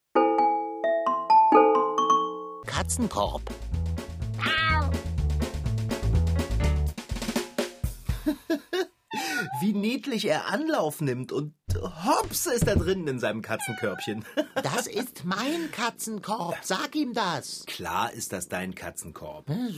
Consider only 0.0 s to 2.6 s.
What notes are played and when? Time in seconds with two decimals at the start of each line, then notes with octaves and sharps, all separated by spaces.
0.15 E4 A4 C5 G#5
0.38 G#5
0.84 E5
1.06 C6
1.30 A5
1.52 D#4 G#5
1.55 A4 C5
1.75 C6
1.98 C#6
2.10 C#6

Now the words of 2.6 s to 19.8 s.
Katzenkorb. Wie niedlich er Anlauf nimmt und hops ist er drinnen in seinem Katzenkörbchen. Das ist mein Katzenkorb, sag ihm das. Klar ist das dein Katzenkorb.